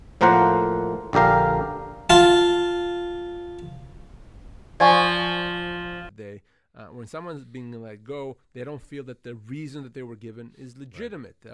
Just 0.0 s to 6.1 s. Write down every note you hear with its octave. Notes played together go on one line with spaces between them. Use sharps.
A2 F3 A#3 A#4 C5 F#5
A#1 D3 G4 A#4 F5
F4 A5
F3 D5 G#5 C#6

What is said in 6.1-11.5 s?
a day, uh, when someone's being let go, they don't feel that the reason that they were given is legitimate right.